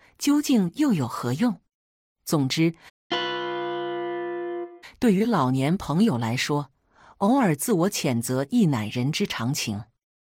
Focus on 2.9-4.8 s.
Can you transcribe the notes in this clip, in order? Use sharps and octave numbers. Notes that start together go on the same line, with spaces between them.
F4 B4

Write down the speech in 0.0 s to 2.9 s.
究竟又有何用？总之，